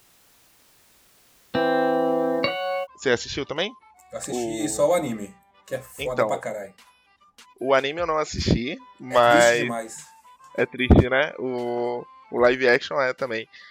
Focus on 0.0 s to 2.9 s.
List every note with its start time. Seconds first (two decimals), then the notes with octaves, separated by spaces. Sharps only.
1.55 E3 C4
2.44 C#5 F#5